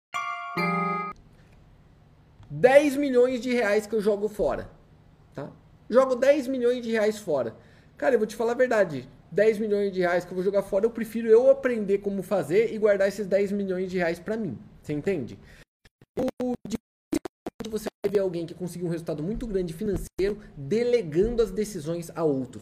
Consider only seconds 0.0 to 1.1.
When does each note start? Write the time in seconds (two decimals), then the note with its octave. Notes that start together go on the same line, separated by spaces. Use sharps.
0.14 F5 C#6 D6
0.57 F3 G3 G#4 C7 D7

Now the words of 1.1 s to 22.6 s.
10 milhões de reais que eu jogo fora, tá? Jogo 10 milhões de reais fora. Cara, eu vou te falar a verdade. 10 milhões de reais que eu vou jogar fora, eu prefiro eu aprender como fazer e guardar esses 10 milhões de reais para mim. Você entende? O você ver alguém que conseguiu um resultado muito grande financeiro delegando as decisões a outro,